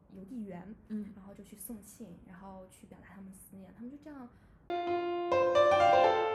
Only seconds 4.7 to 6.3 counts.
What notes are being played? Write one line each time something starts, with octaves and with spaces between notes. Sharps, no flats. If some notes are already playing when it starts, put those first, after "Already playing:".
Already playing: F4
F4
C5
D5
G5
F5
C5
A4